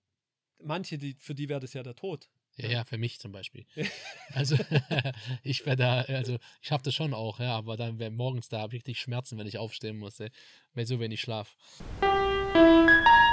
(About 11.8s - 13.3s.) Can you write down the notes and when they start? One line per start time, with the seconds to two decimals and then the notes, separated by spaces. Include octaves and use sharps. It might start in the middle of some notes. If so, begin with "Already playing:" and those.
12.02 G4
12.55 E4
12.88 G#6
13.06 A#5